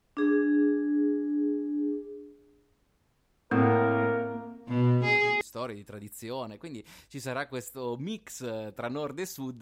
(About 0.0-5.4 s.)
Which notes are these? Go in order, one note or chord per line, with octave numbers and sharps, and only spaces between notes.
D4 G#4
A2 A#3 C4 A4 A#4
B2
G#4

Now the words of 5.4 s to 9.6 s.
storia, di tradizione, quindi ci sarà questo mix tra nord e sud